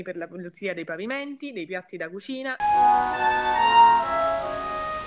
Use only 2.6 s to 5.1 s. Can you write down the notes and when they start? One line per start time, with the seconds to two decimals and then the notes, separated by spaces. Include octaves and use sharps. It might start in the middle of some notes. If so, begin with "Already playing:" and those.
Already playing: G#5
2.70 B3 D#4 F#4
3.12 B3 D#4 F#4 A5
3.54 A3 C4 F4 A#5
3.97 G#3 C#4 F4 E5
4.39 G#3 C#4 F#4 D#5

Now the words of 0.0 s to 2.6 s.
per la pulizia dei pavimenti, dei piatti da cucina,